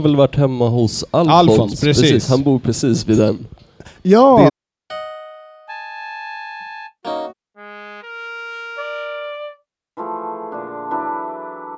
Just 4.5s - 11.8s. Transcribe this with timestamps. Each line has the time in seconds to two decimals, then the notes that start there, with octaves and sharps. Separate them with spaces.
4.90 D#5 F#5
5.68 G#5 A5
7.05 A#3 C#4 D#4 F#4
7.57 G#3
8.03 A#4
8.79 D5
9.97 E3 F3 A3 G#4
10.52 A#2 D3 D4
10.91 E3 F#3 D4 E4